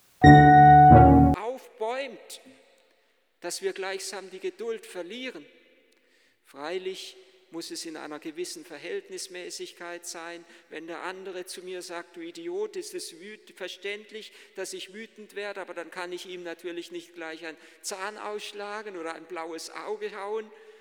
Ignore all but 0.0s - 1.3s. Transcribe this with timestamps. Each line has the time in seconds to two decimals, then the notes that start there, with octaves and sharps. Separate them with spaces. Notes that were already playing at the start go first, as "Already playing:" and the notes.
0.24 D2 D3 F#5 A#6
0.90 D#2 A#2 C#4